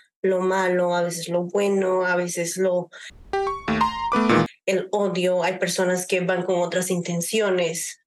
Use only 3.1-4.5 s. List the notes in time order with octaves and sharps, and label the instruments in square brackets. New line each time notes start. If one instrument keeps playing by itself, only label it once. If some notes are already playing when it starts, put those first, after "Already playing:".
[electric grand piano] G4
C#6
D#2 A3
A#5 C6
A3 B3 B4 D6
A#2 D#3 E3 G#3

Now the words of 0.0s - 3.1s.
Lo malo, a veces lo bueno, a veces lo,